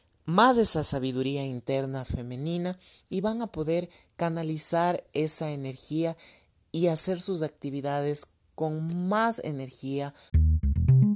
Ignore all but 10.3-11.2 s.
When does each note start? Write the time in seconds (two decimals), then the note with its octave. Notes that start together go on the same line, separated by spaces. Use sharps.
10.34 D#2
10.63 C#2
10.76 E1
10.88 C3
11.02 G#3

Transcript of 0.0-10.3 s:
más esa sabiduría interna femenina y van a poder canalizar esa energía y hacer sus actividades con más energía,